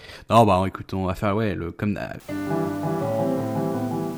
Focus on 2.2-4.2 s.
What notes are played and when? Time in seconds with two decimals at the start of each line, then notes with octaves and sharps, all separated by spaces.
2.28 G2 D4
2.47 E3 G3
2.64 G2
2.83 E3 G3
3.01 A2 C#4
3.19 E3 G3 C4
3.37 A2
3.55 E3 G3
3.73 A2 B3
3.91 E3 G3